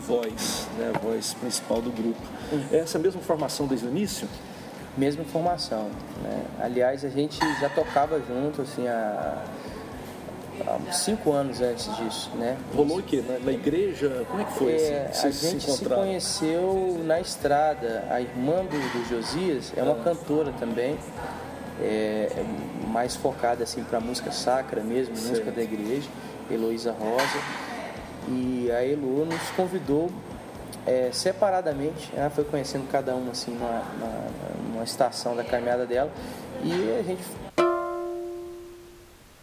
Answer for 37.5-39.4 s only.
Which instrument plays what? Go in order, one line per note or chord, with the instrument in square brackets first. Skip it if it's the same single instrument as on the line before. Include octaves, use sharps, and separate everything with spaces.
[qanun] F4 [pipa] D5 E5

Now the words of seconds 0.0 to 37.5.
voz, né, a voz principal do grupo. Essa é a mesma formação desde o início? Mesma formação. Né? Aliás, a gente já tocava junto assim, há, há cinco anos antes disso. Né? Rolou o quê? Na, na igreja? Como é que foi? É, assim? a gente se, encontraram? conheceu na estrada. A irmã do, do Josias é uma cantora também, é, é mais focada assim para música sacra mesmo, música da igreja, Heloísa Rosa. E a Elu nos convidou é, separadamente, ela foi conhecendo cada uma assim numa, numa- numa estação da caminhada dela e a gente